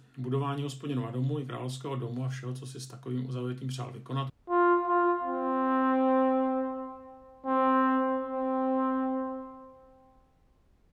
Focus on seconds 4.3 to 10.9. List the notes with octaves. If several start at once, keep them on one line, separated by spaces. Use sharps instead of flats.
F4
F4
C4
C4
C4